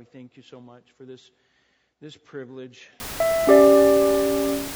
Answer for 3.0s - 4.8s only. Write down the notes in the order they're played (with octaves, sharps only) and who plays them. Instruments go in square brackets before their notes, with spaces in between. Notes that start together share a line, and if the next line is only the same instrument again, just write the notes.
[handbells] E5
C#4 G4 D5